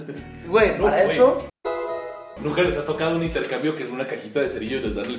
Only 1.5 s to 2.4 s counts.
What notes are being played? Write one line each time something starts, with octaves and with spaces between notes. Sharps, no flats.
F4 G#4 B4 C5 E5
D#5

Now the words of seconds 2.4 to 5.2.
Nunca les ha tocado un intercambio que es una cajita de cerillos les dan el